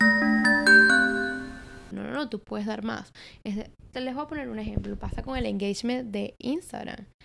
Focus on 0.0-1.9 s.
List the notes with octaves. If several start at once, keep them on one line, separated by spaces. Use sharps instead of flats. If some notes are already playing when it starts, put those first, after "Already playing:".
A3 A#6
D4
A3 A6
G4 G6
C4 F#6